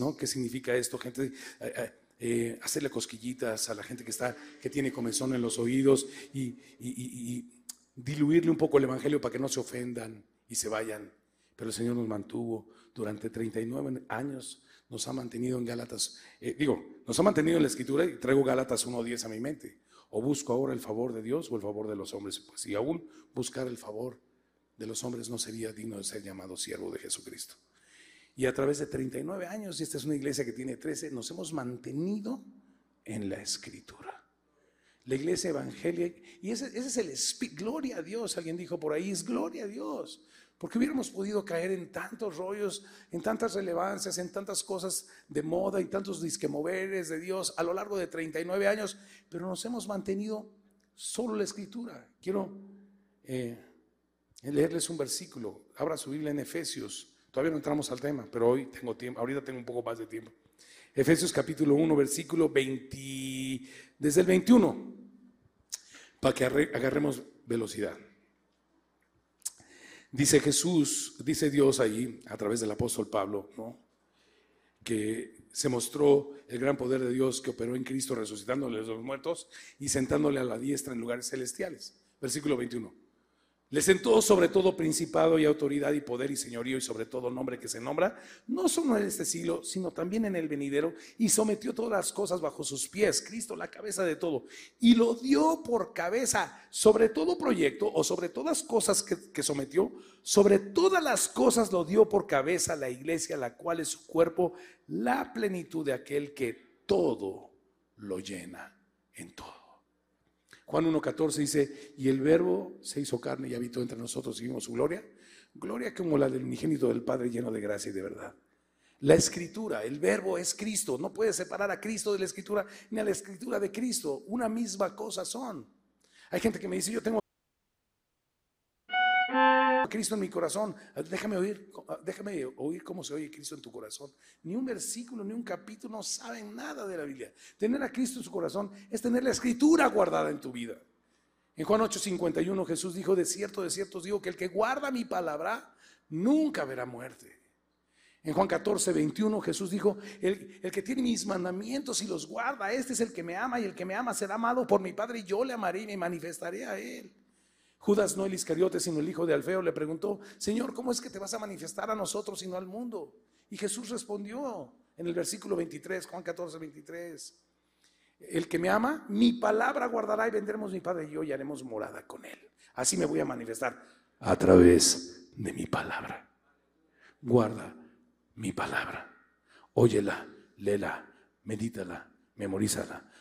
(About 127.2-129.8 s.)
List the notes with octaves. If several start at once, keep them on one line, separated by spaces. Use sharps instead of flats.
F#5
C4 A5